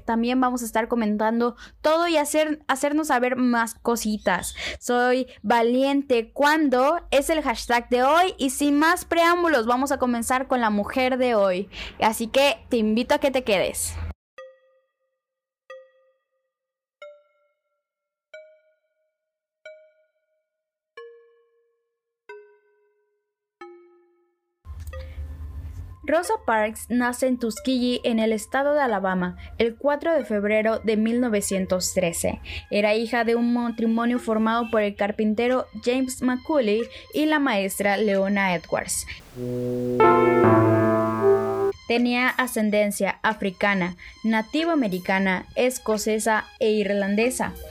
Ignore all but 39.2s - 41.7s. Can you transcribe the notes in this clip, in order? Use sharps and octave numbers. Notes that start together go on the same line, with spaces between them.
B2
F4 A4
A2 A3
G4